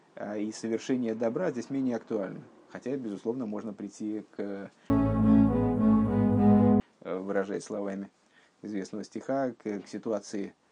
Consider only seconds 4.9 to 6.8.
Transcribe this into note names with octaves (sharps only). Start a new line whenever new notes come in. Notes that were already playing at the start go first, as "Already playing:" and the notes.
Already playing: A1 G#2 A3 C#4
A3 C#4
G#3 B3
A1 G#2 A3 C#4
G#3 B3
G#3 B3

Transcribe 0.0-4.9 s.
и совершение добра здесь менее актуально. Хотя, безусловно, можно прийти к,